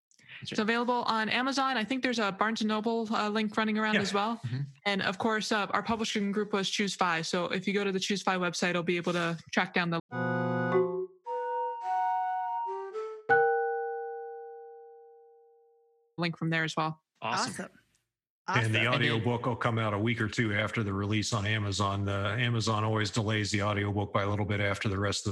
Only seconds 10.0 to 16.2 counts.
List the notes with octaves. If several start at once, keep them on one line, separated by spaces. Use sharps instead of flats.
B2 F3 G#4 B4 F#5
F#4 G4
B4 A#5
F#5
G4
A4
A#4 G5 F#6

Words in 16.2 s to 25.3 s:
link from there as well. Awesome. Awesome. Awesome. And the And audio book will come out a week or two after the release on Amazon. The Amazon always delays the audio book by a little bit after the rest of